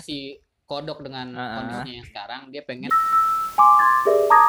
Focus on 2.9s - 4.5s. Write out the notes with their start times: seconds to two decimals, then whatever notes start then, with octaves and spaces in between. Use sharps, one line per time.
2.91 E6 A#6
3.13 E6
3.58 G#5 C6 D6
3.79 C6 D6 G#6 A6
4.05 G4 G#4 A#4 B4 D5 E5
4.30 A5 A#5 D6 D#6 G#6 A#6